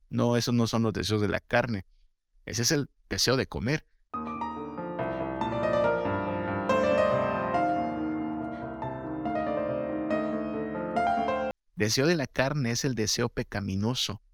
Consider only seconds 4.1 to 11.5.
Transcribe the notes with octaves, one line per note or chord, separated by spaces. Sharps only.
D#2 D#6
D6
D#2
A#5
D3
F3
C2
C2
A#2 A5
D5
F3 D#5
D5
F3 A#4
G2
F3
G2
D2 C5
D5
D2
D#5
C3
F3
D#3 F5
D#2
D#3
D#2
C2
C2
C3 A5
D#3
D2 F5
D#5
D2 D5
C5
C3
D#3
D2 D#5
D2
D3
F3
D2 F5
G5
D2
C5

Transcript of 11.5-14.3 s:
Deseo de la carne es el deseo pecaminoso.